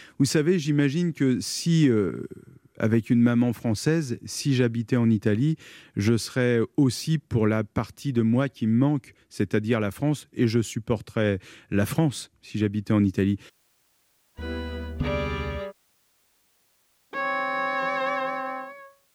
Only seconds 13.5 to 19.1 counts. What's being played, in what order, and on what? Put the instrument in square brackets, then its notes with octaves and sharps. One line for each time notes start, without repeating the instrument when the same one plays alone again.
[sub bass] D#2 [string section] G3 B3 E4 [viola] B4
[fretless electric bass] C2 D3 B3 [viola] G3 G#4 [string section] D5
[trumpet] C4 [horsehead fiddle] C#5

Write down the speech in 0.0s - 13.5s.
vous savez, j'imagine que si, euh, avec une maman française, si j'habitais en Italie, je serais aussi pour la partie de moi qui me manque, c'est-à-dire la France, et je supporterais la France si j'habitais en Italie.